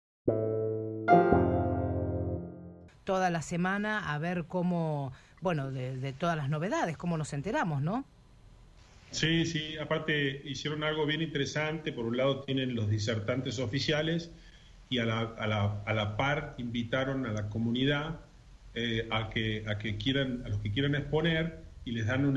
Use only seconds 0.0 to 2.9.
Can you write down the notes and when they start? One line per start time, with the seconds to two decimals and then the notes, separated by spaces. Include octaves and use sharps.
0.27 A2
1.08 F3 G4 F5
1.32 F2 G#2 C3